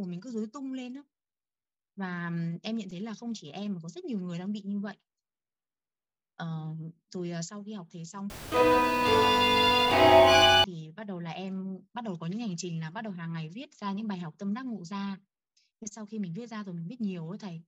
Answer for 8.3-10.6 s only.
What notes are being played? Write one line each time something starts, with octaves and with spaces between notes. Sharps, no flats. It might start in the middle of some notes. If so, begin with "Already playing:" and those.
B3 D#4 B4 D#5
G2 D4 A4 F5
F#2 C4 C#4 D#4 F#4 E5
G#5 D6 F#6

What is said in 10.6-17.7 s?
thì bắt đầu là em bắt đầu có những hành trình là bắt đầu hàng ngày viết ra những bài học tâm đắc ngộ ra. Thế sau khi mình viết ra rồi mình biết nhiều ấy thầy.